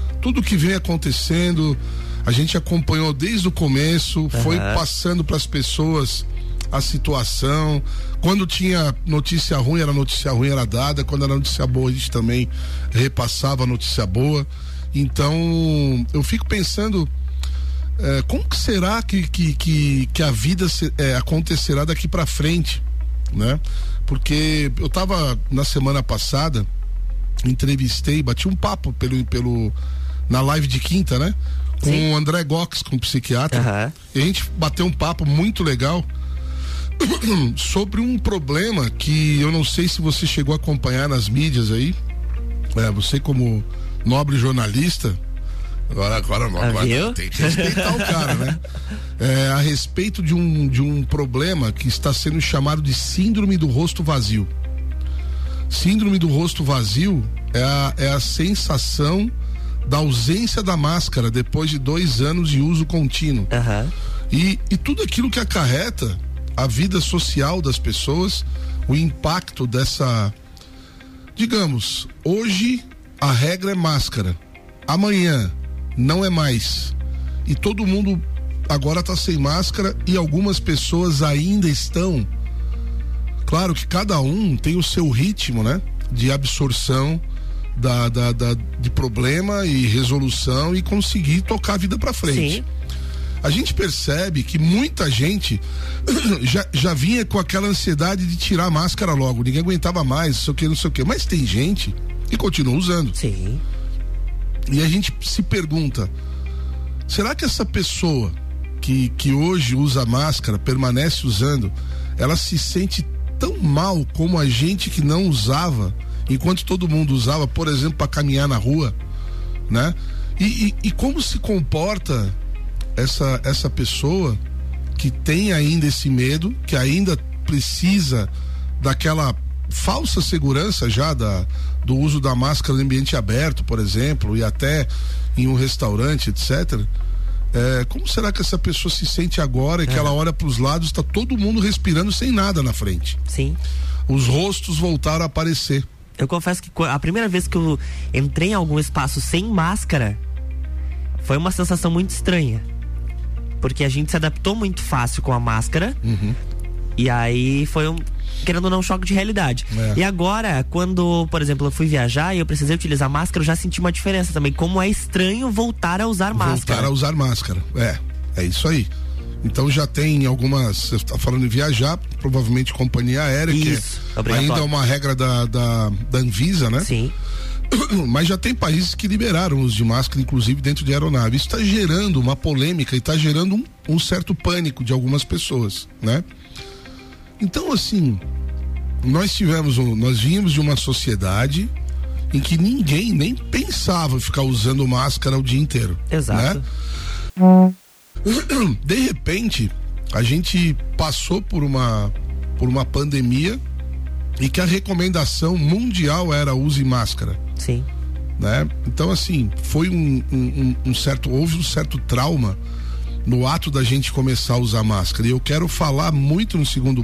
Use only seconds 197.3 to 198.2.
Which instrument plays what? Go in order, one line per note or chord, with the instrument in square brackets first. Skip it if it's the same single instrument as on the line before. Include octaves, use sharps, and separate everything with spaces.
[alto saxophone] F#3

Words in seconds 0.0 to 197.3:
Tudo que vem acontecendo, a gente acompanhou desde o começo, foi Aham. passando para as pessoas a situação. Quando tinha notícia ruim, era notícia ruim, era dada. Quando era notícia boa, a gente também repassava a notícia boa. Então, eu fico pensando é, como que será que, que, que, que a vida se- é, acontecerá daqui para frente, né? Porque eu tava na semana passada, entrevistei, bati um papo pelo, pelo na live de quinta, né? Com Sim. o André Gox, com o psiquiatra. Aham. E a gente bateu um papo muito legal sobre um problema que eu não sei se você chegou a acompanhar nas mídias aí. É, você como nobre jornalista, agora, agora, agora viu? tem que respeitar o cara, né? É, a respeito de um, de um problema que está sendo chamado de síndrome do rosto vazio. Síndrome do rosto vazio é a, é a sensação da ausência da máscara depois de dois anos de uso contínuo. Aham. E, e tudo aquilo que acarreta a vida social das pessoas, o impacto dessa. Digamos, hoje a regra é máscara, amanhã não é mais. E todo mundo agora está sem máscara e algumas pessoas ainda estão. Claro que cada um tem o seu ritmo, né? De absorção da, da, da- de problema e resolução e conseguir tocar a vida para frente Sim. a gente percebe que muita gente já, já vinha com aquela ansiedade de tirar a máscara logo, ninguém aguentava mais, não sei o que, não sei o que. Mas tem gente que continua usando. Sim. E a gente se pergunta: será que essa pessoa que, que hoje usa máscara, permanece usando, ela se sente tão mal como a gente que não usava, enquanto todo mundo usava, por exemplo, para caminhar na rua, né? E, e, e como se comporta essa, essa pessoa que tem ainda esse medo, que ainda precisa daquela falsa segurança já da, do uso da máscara no ambiente aberto, por exemplo, e até em um restaurante, etc. É, como será que essa pessoa se sente agora e que ela olha para os lados, está todo mundo respirando sem nada na frente? Sim. Os rostos voltaram a aparecer. Eu confesso que a primeira vez que eu entrei em algum espaço sem máscara foi uma sensação muito estranha. Porque a gente se adaptou muito fácil com a máscara. Uhum. E aí foi um, querendo ou não, um choque de realidade. É. E agora, quando, por exemplo, eu fui viajar e eu precisei utilizar máscara, eu já senti uma diferença também. Como é estranho voltar a usar máscara. Voltar a usar máscara. É, é isso aí. Então já tem algumas. Você está falando em viajar, provavelmente companhia aérea, Isso, que é, ainda é uma regra da, da, da Anvisa, né? Sim. Mas já tem países que liberaram o uso de máscara, inclusive dentro de aeronave. Isso está gerando uma polêmica e está gerando um, um certo pânico de algumas pessoas, né? Então, assim, nós tivemos, um, nós vínhamos de uma sociedade em que ninguém nem pensava ficar usando máscara o dia inteiro. Exato. Né?